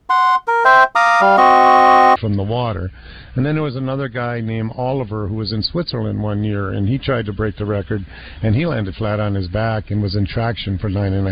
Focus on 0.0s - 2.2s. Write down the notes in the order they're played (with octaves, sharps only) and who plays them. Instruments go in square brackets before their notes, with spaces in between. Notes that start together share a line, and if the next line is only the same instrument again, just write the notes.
[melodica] F#5 C6
A#4
C5 E5 G5
F5 A#5 D6 D#6
G3 F5
C4 F#4 D#5 C#6